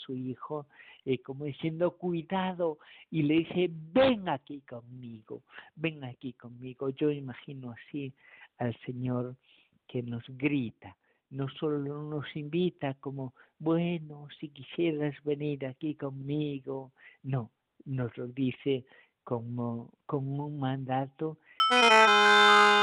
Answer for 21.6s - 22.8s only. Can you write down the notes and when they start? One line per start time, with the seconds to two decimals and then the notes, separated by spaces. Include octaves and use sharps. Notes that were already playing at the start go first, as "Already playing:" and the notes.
Already playing: E6
21.71 B3
21.77 A#3 D#7
21.90 A3
22.00 G6
22.07 G#3
22.26 G6
22.49 D#6